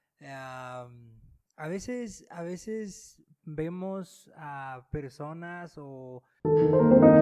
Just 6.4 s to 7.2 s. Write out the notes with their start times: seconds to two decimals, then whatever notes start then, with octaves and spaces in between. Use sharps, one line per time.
6.44 D#3 A4
6.62 D#3
6.73 C5
6.79 A#3 A#4
6.91 C4 C5
6.97 D#3
7.02 D#4 D#5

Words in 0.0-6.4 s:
Um, a veces, a veces vemos a personas o